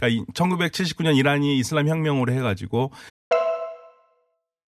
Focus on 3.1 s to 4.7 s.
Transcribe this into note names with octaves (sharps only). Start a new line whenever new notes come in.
B4 E5 C6 E6